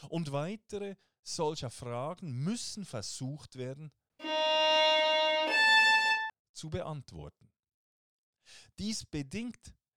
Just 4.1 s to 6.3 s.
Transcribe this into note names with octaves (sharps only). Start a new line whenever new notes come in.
D#4
A5